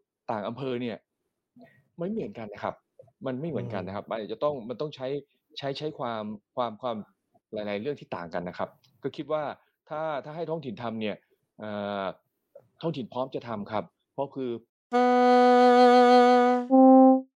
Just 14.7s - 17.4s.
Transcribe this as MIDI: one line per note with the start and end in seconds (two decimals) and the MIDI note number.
14.93 16.65 59
16.71 17.14 60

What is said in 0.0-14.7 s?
ต่างอำเภอเนี่ยไม่เหมือนกันนะครับมันไม่เหมือนกันนะครับมันอาจจะต้องมันต้องใช้ใช้ใช้ความความความหลาย ๆ เรื่องที่ต่างกันนะครับก็คิดว่าถ้าถ้าให้ท้องถิ่นทำเนี่ยเอ่อท้องถิ่นพร้อมจะทำครับ เพราะคือ